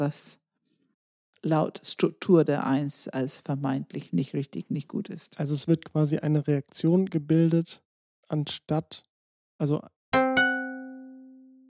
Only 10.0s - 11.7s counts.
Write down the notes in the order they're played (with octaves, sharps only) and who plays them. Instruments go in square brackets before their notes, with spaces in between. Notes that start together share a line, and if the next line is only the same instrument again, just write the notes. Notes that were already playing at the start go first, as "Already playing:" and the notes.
[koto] C4
F#5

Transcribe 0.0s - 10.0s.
was laut Struktur der Eins als vermeintlich nicht richtig, nicht gut ist. Also es wird quasi eine Reaktion gebildet, anstatt, also